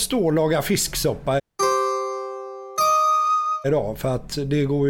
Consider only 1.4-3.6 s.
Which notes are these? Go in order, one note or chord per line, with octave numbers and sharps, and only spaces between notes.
G4 C5
D#5 D6 D#6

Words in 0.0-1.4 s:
stå och laga fisksoppa